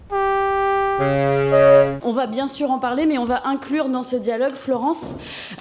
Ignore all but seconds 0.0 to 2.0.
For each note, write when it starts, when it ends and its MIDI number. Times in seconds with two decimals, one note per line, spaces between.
0.12 1.14 67
1.00 1.96 49
1.51 1.81 73
1.51 1.83 75